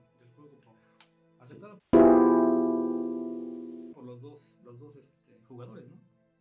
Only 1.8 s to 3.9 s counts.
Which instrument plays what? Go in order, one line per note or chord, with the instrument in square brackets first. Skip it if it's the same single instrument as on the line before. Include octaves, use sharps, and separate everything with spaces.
[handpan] B3 E4 F4 G4 G#4 C5